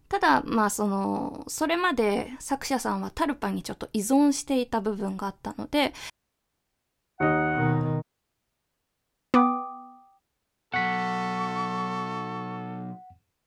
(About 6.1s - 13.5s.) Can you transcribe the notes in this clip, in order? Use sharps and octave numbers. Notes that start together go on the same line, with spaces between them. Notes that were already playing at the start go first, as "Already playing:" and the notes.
D#2 D#4 F#5
B2 D#3
B3 G5 D6 D#6
B2 F#3 A4 F#5 C#6 B6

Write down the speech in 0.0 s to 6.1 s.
ただ、まあその、それまで作者さんはタルパにちょっと依存していた部分があったので、